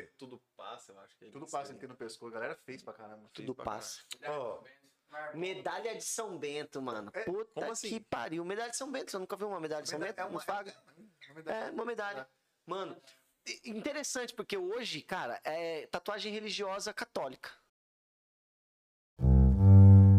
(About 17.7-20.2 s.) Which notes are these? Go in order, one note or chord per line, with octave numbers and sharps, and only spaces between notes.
C2
G2